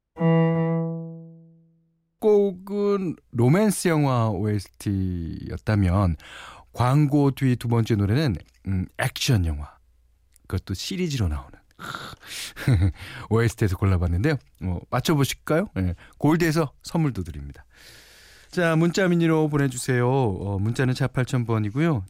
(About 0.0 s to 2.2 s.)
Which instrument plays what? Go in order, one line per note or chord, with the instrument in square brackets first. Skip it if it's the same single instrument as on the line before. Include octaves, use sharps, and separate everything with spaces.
[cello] E3